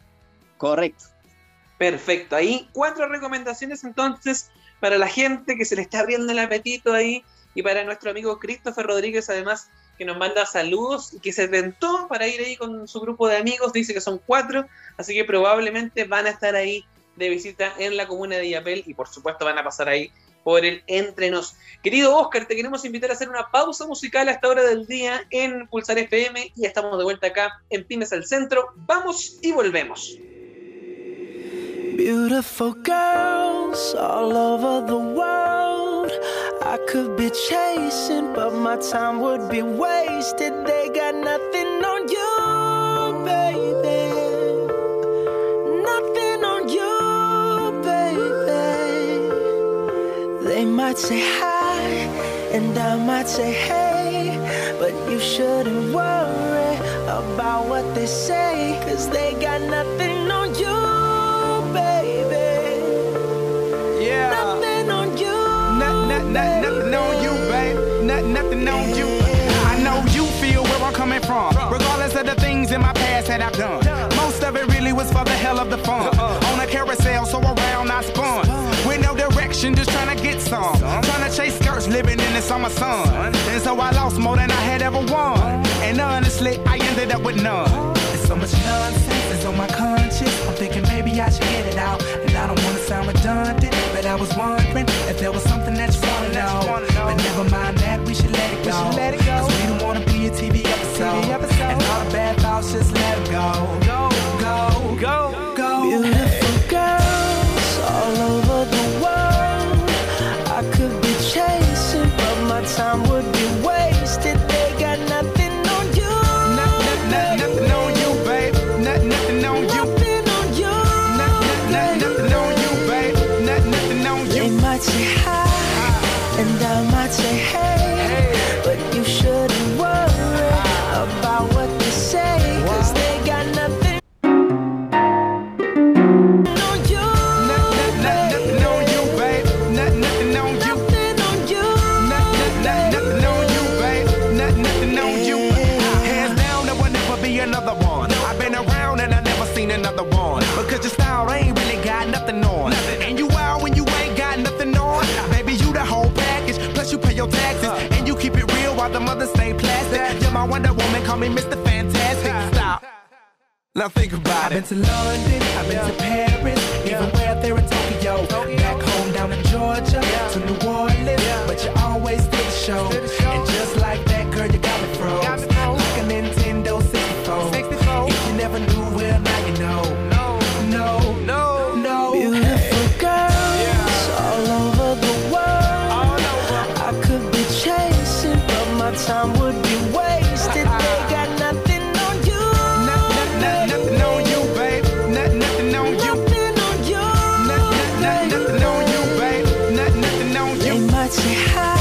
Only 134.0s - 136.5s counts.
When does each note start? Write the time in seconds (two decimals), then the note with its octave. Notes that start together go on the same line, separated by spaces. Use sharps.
134.24 C#4 D#4 F#4
134.50 C3
134.92 G#2 F4 A#5
135.60 G4 A#4
135.76 D4
135.95 F#3 B3 D#4 F4 F#4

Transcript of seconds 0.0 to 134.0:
Correcto. Perfecto. Ahí cuatro recomendaciones entonces para la gente que se le está abriendo el apetito ahí y para nuestro amigo Christopher Rodríguez además que nos manda saludos y que se tentó para ir ahí con su grupo de amigos, dice que son cuatro, así que probablemente van a estar ahí de visita en la comuna de Yapel y por supuesto van a pasar ahí por el Entrenos. Querido Oscar, te queremos invitar a hacer una pausa musical a esta hora del día en Pulsar FM y estamos de vuelta acá en Pymes al Centro. Vamos y volvemos. Beautiful girls all over the world. I could be chasing, but my time would be wasted. They got nothing on you, baby. Nothing on you, baby. They might say hi, and I might say hey, but you shouldn't worry about what they say, cause they got nothing on you. Nothing on you, babe. Nothing, nothing on you. I know you feel where I'm coming from, regardless of the things in my past that I've done. Most of it really was for the hell of the fun. On a carousel, so around I spun. With no direction, just trying to get some. Trying to chase skirts, living in the summer sun. And so I lost more than I had ever won. And honestly, I ended up with none. So much nonsense is on my conscience. I'm thinking maybe I should get it out. And I don't wanna sound redundant, but I was wondering if there was something that you wanna know. But never mind that, we should let it go. Cause we don't wanna be a TV episode. And all the bad thoughts, just let it go. Go, go, go, go. Beautiful girls all over the world.